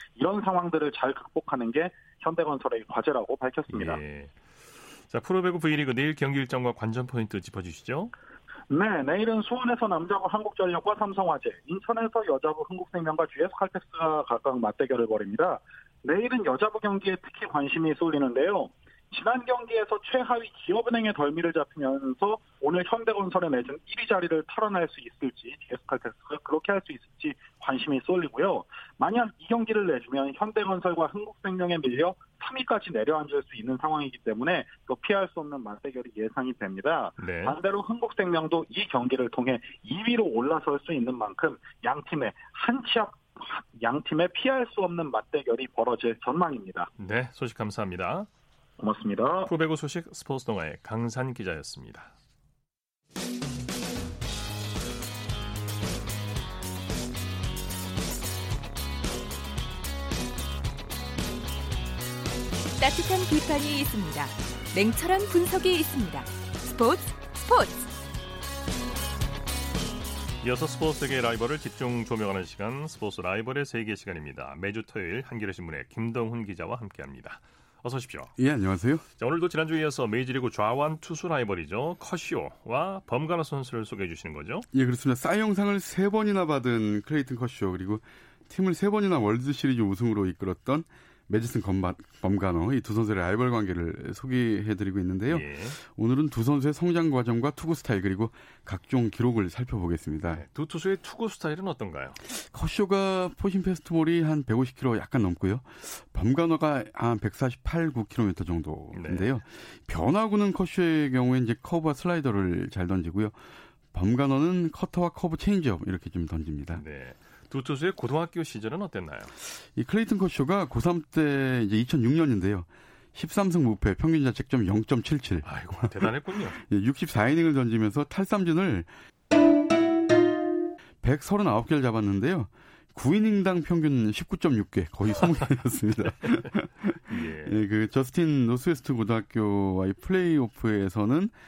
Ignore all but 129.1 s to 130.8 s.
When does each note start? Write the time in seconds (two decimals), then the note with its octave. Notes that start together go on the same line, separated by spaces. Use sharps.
129.31 D4 E4
129.70 E4 F#4
130.09 D#4 F4